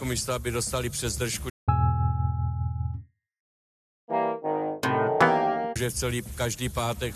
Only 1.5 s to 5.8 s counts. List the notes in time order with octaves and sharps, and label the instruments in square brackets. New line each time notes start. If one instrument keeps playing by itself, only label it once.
[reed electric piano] E2 G#2 B2 G#5 E6
[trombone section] E3 G3 A#3
G#1 D#3
[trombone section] F#2 D#3 [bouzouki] A2 [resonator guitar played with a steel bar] C3
[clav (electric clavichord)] E3 B3 [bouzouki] A#3 [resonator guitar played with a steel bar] G4